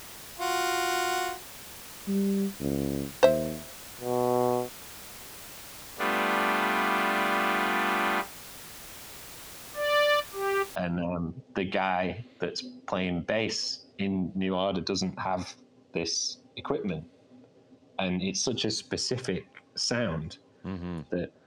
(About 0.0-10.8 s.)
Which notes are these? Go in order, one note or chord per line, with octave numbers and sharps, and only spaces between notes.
F4 F#4
G3
C#2
D#2 C5 E5
B2
G3 A3 B3 D4 F4
D5
G4